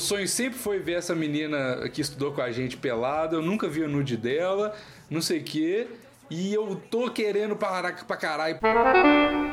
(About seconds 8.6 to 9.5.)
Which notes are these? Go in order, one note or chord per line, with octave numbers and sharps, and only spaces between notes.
A3
A#3
C4
F#4
D4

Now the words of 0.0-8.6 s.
sonho sempre foi ver essa menina que estudou com a gente pelada, eu nunca vi a nude dela, não sei o quê, e eu tô querendo parar pra caralho